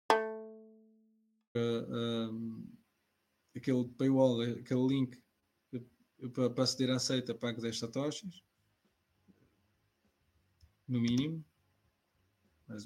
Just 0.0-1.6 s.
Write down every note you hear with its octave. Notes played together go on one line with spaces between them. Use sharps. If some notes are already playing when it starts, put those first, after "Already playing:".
A3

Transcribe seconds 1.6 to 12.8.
uh, aquele paywall, aquele link para aceder à aceita, pago 10 satoshis. No mínimo. Mais